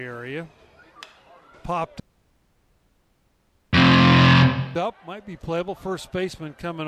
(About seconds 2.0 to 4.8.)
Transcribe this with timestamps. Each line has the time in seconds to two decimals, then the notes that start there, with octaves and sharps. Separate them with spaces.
3.74 F2 C3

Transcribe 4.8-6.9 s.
up, might be playable. First baseman coming